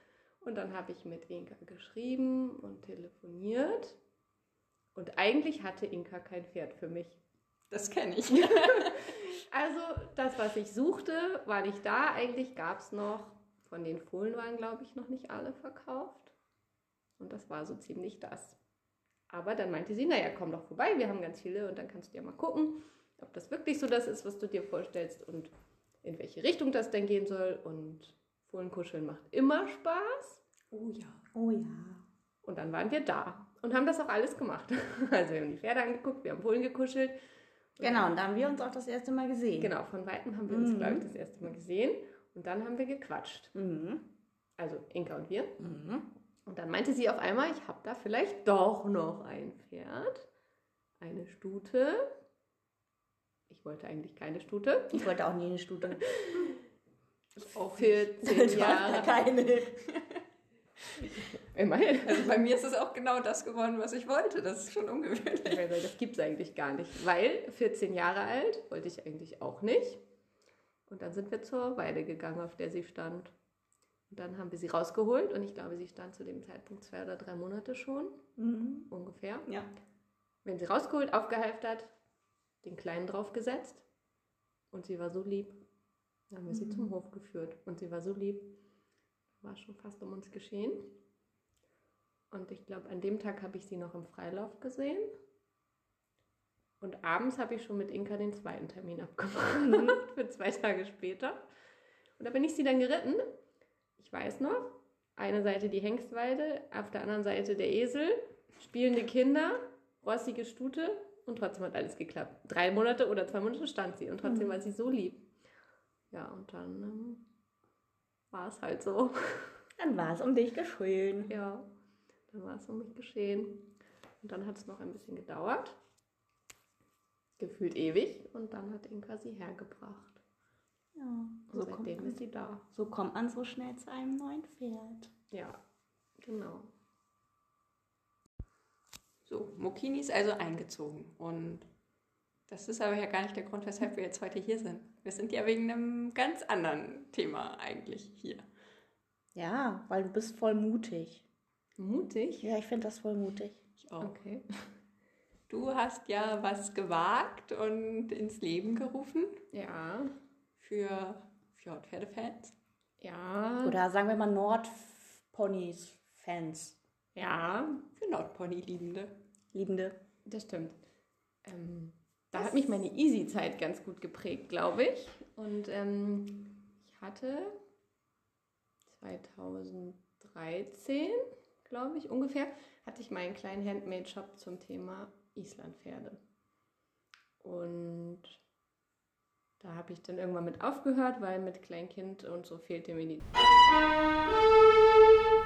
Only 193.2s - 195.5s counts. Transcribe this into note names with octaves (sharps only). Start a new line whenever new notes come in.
B5
D#4
A4